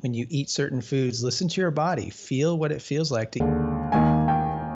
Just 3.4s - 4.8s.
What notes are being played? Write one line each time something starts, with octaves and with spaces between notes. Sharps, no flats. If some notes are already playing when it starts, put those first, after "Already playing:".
Already playing: D#2 D3 G#3
D#2 D#3 A#3 G#5
G5